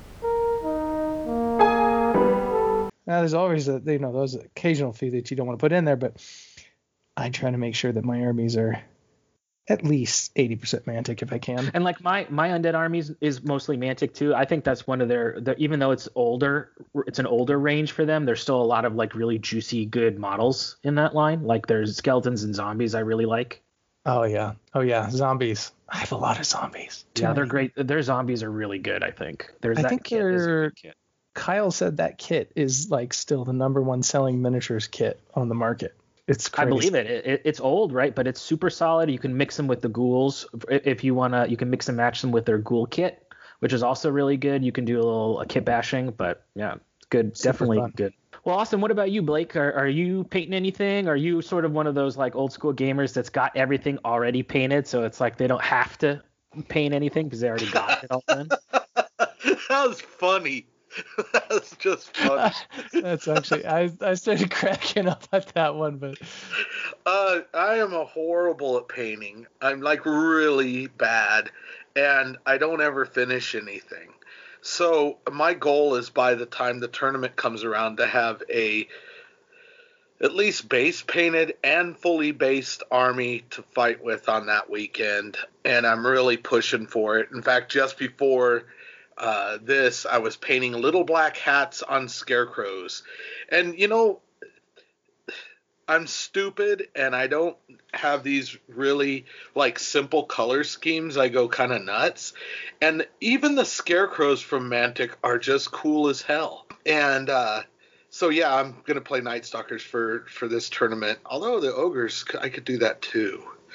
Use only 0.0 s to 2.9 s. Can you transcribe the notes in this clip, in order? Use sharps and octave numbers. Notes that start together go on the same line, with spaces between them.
A#4
D#4
A#3
G#4 G#5
G3 B3 B4
A4